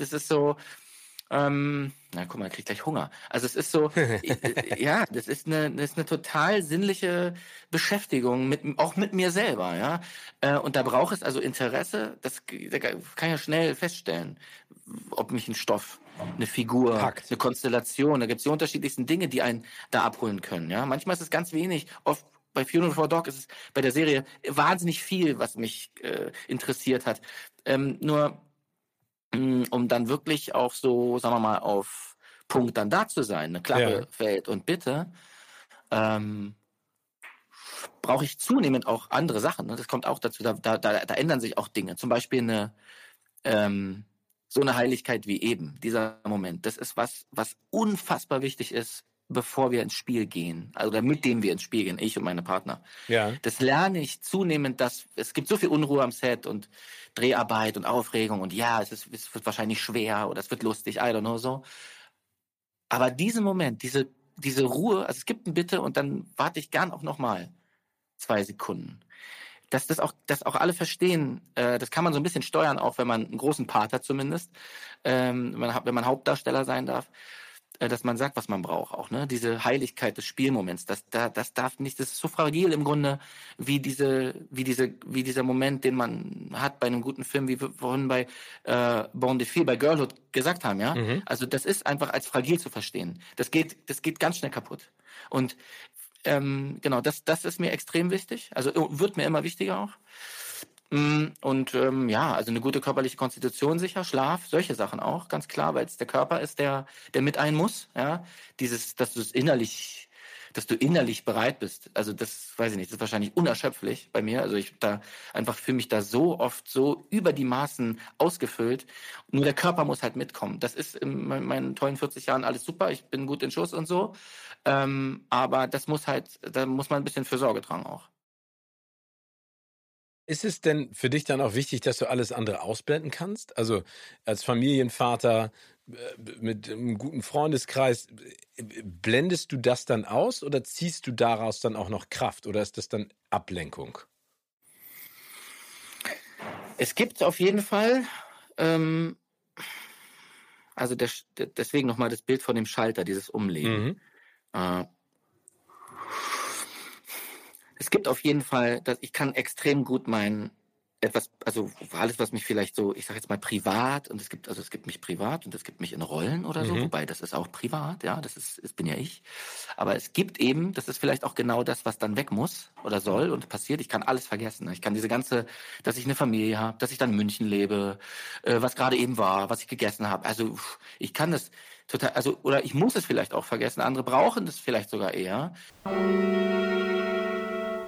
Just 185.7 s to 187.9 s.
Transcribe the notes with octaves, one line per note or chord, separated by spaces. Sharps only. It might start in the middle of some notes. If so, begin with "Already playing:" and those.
G3 A3 F#4 A#4 E5